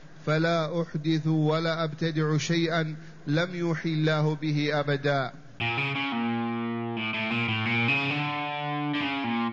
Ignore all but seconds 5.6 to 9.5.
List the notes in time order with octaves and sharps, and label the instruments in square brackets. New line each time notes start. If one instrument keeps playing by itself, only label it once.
[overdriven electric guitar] A#2
C#3
C#3
A#2
A2
A2
A#2
A2
A#2
C#3
D3
D3
C#3
A#2